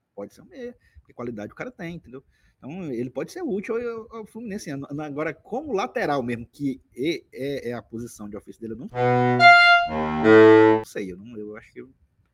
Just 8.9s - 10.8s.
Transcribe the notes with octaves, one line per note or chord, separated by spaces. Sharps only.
B2
F5
D#2
A2